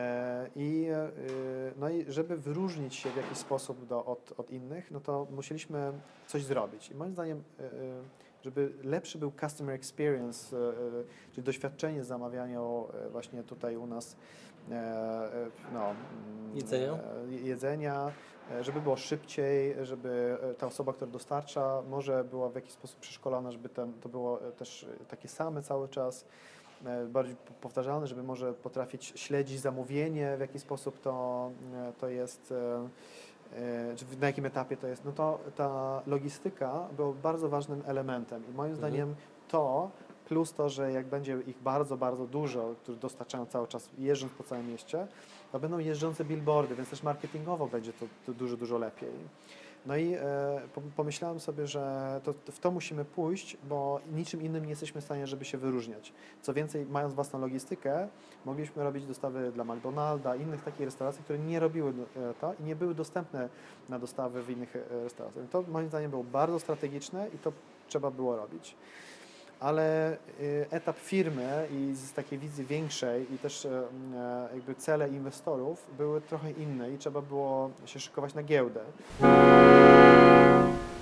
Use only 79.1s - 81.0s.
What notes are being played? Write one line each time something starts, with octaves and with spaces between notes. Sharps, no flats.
C#3 F#3 B3 F4 G#4